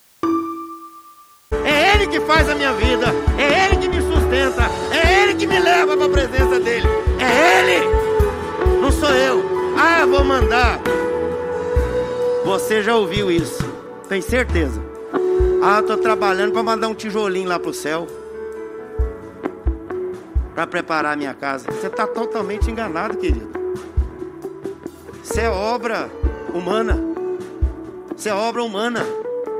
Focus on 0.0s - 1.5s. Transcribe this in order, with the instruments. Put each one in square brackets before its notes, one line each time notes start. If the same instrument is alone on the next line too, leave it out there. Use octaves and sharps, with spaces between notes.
[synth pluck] E4 [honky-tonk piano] D6